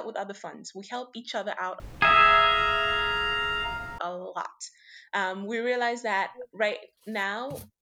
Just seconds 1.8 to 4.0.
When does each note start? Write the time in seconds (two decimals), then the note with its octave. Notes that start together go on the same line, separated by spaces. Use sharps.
2.02 G#4 E5 F5 A#5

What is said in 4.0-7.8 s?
a lot. Um, we realize that right now